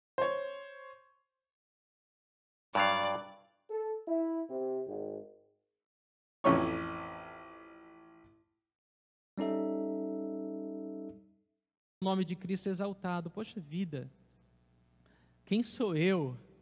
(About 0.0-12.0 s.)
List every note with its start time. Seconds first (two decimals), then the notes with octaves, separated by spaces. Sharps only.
0.18 C5 C#5
2.75 G2 F#3 D5 F5
3.70 A4
4.08 E4
4.49 C3
4.88 G#1
6.44 A1 F2 C#4 C#5 C#6
9.38 G3 C#4 D#4 A4 E5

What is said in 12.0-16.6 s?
nome de Cristo exaltado. Poxa vida, quem sou eu